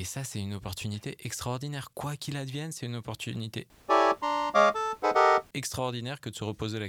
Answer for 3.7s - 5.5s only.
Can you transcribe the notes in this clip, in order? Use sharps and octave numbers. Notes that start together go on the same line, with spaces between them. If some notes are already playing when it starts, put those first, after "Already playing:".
E4 G4 A4 C#5 D5 G#5
D4 A#5 C6
G#3 C#5 D#5 F5 D6
A4 A5
D#4 G#4 A4 B4 C5 F#5
G4 A4 A#4 D#5 F#5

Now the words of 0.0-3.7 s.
ça, c'est une opportunité extraordinaire. Quoi qu'il advienne, c'est une opportunité